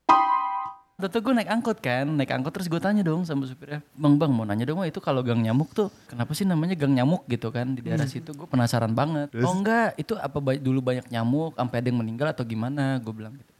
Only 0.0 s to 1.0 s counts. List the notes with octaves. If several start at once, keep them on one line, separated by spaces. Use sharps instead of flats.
G5 B5 C6 D#6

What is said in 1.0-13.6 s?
Waktu gue naik angkot kan, naik angkot terus gue tanya dong sama supirnya, bang bang mau nanya dong, itu kalau gang nyamuk tuh kenapa sih namanya gang nyamuk gitu kan di daerah situ? Gue penasaran banget. Oh enggak, itu apa dulu banyak nyamuk, sampai ada yang meninggal atau gimana? Gue bilang gitu.